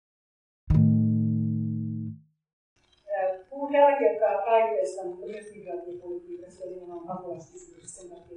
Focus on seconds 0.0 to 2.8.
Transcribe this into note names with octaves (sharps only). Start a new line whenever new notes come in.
A2 D#3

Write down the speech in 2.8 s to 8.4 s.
Puhun tällä kertaa taiteesta, mutta myös migraatiopolitiikasta ja nimenomaan pakolaiskysymyksestä sen takia,